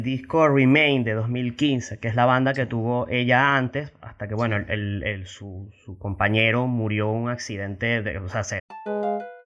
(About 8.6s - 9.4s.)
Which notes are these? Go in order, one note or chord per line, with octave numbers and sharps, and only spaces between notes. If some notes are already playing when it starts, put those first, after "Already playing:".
A5
G#3 B4
F5
B4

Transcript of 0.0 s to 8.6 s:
disco Remain de 2015, que es la banda que tuvo ella antes, hasta que, bueno, el, el, su, su, compañero murió en un accidente, de, o sea,